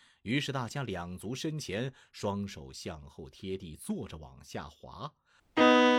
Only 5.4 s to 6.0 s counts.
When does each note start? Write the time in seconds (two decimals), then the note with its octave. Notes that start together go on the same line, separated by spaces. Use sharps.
5.57 B3 D#4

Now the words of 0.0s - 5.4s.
于是大家两足身前，双手向后贴地，坐着往下滑。